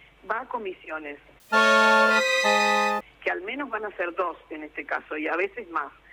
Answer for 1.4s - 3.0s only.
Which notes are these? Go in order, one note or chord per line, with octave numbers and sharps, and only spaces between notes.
A3 C#5 D#5 A5 F6
C5 D#6 B6
G#3 D#5 A5